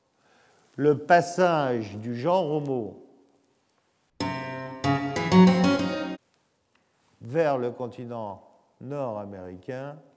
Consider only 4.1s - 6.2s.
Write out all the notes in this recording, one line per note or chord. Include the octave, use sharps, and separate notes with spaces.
C3
C#3
E3
F#3
C4
C#4
D#4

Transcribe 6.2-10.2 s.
vers le continent nord-américain